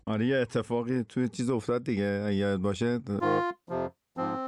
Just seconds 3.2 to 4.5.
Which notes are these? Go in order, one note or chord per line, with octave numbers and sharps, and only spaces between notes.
G#2 D#3 F4
F2 C3 F3
G#2 F3 C4